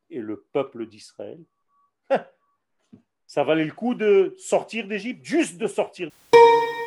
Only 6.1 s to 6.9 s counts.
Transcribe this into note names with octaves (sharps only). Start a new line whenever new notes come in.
A#4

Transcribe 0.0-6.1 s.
et le peuple d'Israël? Ça valait le coup de sortir d'Égypte, juste de sortir